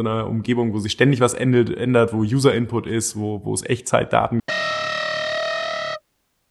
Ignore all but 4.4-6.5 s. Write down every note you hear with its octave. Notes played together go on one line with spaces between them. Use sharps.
D#5 E5